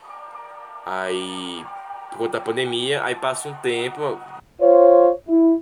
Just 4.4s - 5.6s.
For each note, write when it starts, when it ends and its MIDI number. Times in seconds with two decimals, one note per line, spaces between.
4.61 5.11 65
4.61 5.11 72
4.61 5.11 73
5.28 5.53 64